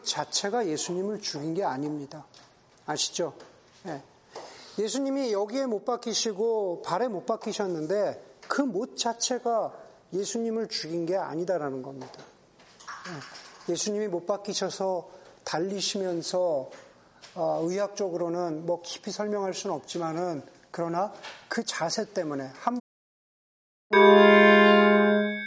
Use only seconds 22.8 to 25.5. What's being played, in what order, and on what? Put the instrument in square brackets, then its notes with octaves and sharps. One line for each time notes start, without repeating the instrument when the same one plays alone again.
[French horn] G#3 [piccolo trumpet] F4 [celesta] G4 A4 B5 [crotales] G6 G#6 C#7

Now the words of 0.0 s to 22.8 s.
자체가 예수님을 죽인 게 아닙니다. 아시죠? 예. 예수님이 여기에 못 박히시고 발에 못 박히셨는데 그못 자체가 예수님을 죽인 게 아니다라는 겁니다. 예. 예수님이 못 박히셔서 달리시면서 어, 의학적으로는 뭐 깊이 설명할 수는 없지만은 그러나 그 자세 때문에 한